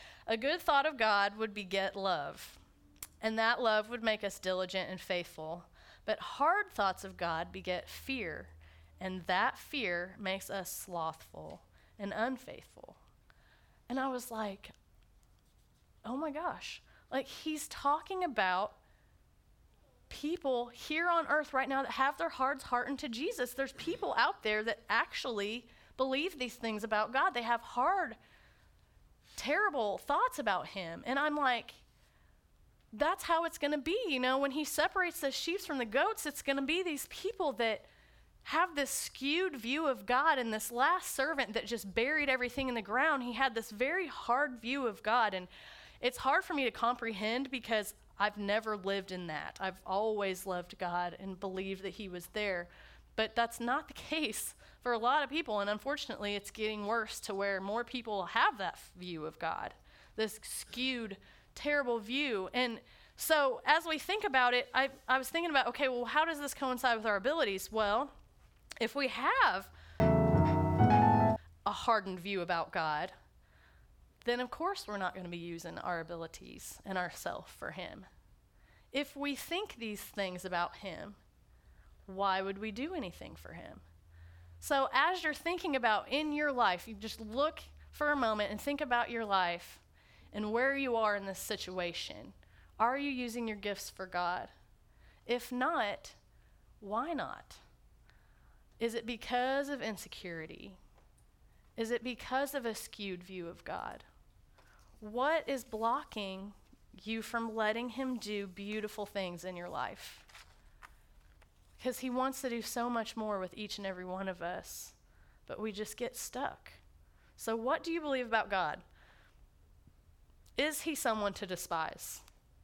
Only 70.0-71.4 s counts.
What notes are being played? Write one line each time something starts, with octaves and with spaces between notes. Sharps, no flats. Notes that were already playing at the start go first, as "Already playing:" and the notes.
Already playing: E2 C#3 F#3 A3 E5
F#2 D#3 F#3
A2 G#3 B3 F#5
G#5
A5
A5
E5